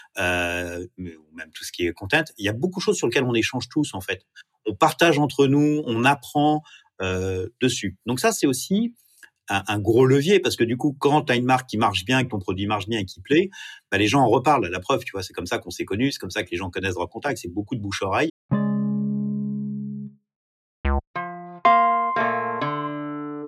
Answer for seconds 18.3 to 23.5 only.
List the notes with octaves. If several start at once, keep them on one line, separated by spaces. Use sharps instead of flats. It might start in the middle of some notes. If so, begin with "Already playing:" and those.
C#3 G#3 D5
C#2
F3
A#3 F5 C6
A#2 A3 A#3
D3